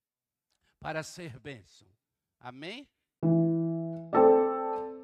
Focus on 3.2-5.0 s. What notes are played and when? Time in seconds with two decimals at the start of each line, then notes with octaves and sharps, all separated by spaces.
3.23 E3
4.13 C4 A4 D5